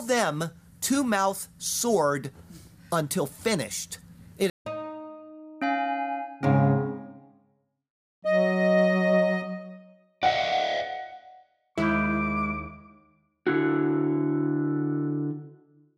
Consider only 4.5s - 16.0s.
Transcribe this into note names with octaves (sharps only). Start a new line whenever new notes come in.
D#4
C#4 F5 G#5
D#2 G#2 C#3 C4
F#3 D#5
D5 D#5 F5 F#5
D#2 G#3 E4 D6 G6
D3 E4 F#4